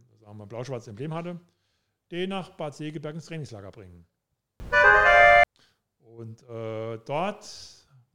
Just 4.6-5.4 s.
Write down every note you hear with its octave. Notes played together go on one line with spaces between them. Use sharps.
B4 D5
G#4 C5
C5 D#5
D5 F5